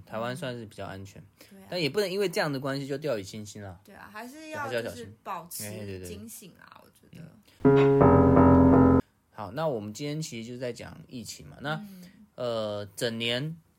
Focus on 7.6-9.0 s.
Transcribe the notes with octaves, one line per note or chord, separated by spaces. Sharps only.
C#3
F1
F1
F1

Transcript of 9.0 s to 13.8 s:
好，那我们今天其实就在讲疫情嘛。那、嗯、呃，整年